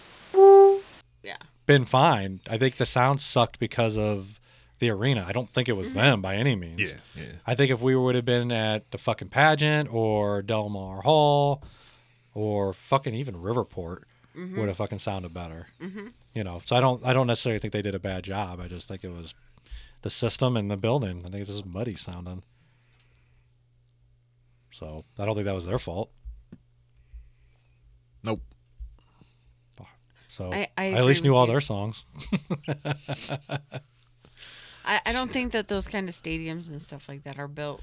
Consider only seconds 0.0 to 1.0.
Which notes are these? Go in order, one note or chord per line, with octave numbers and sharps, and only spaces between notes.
G4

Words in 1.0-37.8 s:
yeah. been fine. I think the sound sucked because of the arena. I don't think it was them by any means. Yeah. Yeah. I think if we would have been at the fucking pageant or Delmar Hall or fucking even Riverport would have fucking sounded better. Mm-hmm. You know, so I don't I don't necessarily think they did a bad job. I just think it was the system and the building. I think it's just muddy sounding. So I don't think that was their fault. Nope. So I- I at least knew all you. their songs. I, I don't think that those kind of stadiums and stuff like that are built